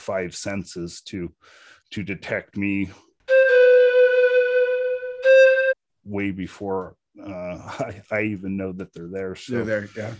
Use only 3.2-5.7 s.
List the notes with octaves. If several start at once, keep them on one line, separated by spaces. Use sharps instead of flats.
C5
B4
C5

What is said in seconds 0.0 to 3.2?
five senses to to detect me